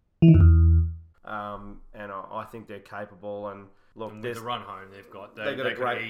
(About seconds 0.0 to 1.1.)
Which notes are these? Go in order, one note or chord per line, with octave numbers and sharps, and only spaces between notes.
E3
D#3
F2
E2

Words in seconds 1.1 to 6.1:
Um, and I, I think they're capable. And look, And with the run home they've got, they, They've got they a great-